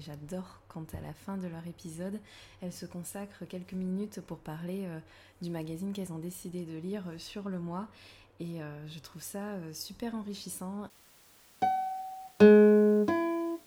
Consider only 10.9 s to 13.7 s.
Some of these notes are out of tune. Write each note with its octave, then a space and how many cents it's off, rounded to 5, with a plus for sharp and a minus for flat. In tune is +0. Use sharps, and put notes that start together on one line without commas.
F#5 +40
G#3 +20
E4 +30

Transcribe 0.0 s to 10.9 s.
j'adore quand à la fin de leur épisode, elles se consacrent quelques minutes pour parler euh, du magazine qu'elles ont décidé de lire euh, sur le mois et euh, je trouve ça super enrichissant